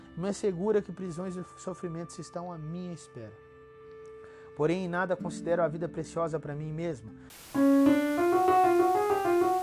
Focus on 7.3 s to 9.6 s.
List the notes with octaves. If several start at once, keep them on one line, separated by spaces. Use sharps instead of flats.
C#4
D4
F4
F#4
F#4
F4
F#4
G#4
G4
F4
F#4